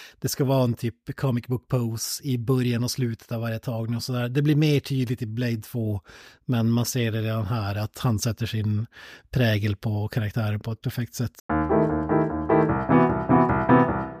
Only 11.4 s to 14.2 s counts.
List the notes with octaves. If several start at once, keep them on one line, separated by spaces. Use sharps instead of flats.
D#2
D#3 A3 E4 G4
D#2
D#3 A3 E4 G4
D#2
D#3 A3 E4 G4
C2
C3 E3 B3 F#4
C2
C3 E3 B3 F#4
C2
C3 E3 B3 F#4
C2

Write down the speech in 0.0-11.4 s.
det ska vara en typ comic book pose i början och slutet av varje tagning och sådär. Det blir mer tydligt i Blade 2, men man ser det redan här att han sätter sin prägel på karaktären på ett perfekt sätt.